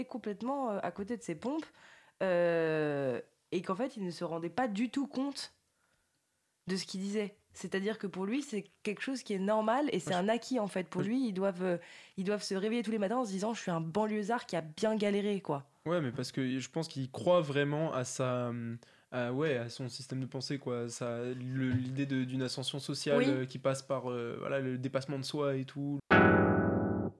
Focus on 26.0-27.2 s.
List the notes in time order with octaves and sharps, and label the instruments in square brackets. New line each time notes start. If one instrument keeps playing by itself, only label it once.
[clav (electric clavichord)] A1 E2 G2 E3 F#3 G#3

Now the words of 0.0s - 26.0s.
complètement euh, à côté de ses pompes euh, et qu'en fait, il ne se rendait pas du tout compte de ce qu'il disait. C'est-à-dire que pour lui, c'est quelque chose qui est normal et c'est un acquis en fait. Pour lui, ils doivent, euh, ils doivent se réveiller tous les matins en se disant Je suis un banlieusard qui a bien galéré, quoi. Ouais, mais parce que je pense qu'il croit vraiment à sa. À, ouais, à son système de pensée, quoi. Ça, l'idée d'une ascension sociale Oui. euh, qui passe par euh, voilà, le dépassement de soi et tout.